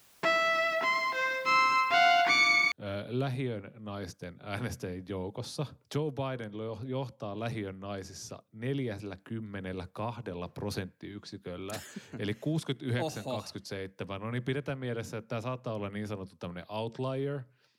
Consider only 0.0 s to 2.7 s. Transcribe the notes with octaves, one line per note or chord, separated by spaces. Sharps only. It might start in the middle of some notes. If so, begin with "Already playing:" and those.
E5
C6
C5
C6 E6
F5 F#5
D6 C#7